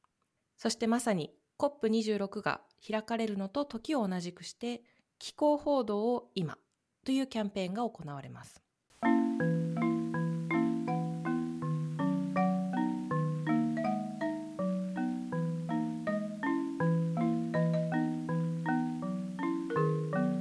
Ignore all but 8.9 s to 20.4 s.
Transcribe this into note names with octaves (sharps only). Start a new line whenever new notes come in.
A#3 C#4 E4
E3
A#3
E4
E3
A#3 C#4 E4
E3 F#5
B3 E4
D#3
F#3 C#4
F#3 F#5
B3 D#4
D#3
A#3 D#4
E5
G#3 F#5
D#4 E5
F#3
B3 D#4
E3
A#3 D#4
G#3 D#5
C#4 E4
E3
A#3 E4
E3 D#5
D#5
B3 D#4
E3
B3 D#4
F#3
C#4 E4
A#4
D#3 G#4
F#3 B3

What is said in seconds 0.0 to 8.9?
そしてまさに COP26 が開かれるのと時を同じくして 気候報道を今というキャンペーンが行われます。